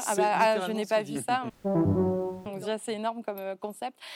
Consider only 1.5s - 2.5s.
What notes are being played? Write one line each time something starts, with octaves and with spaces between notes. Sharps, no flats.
G3
E3
G2
F#3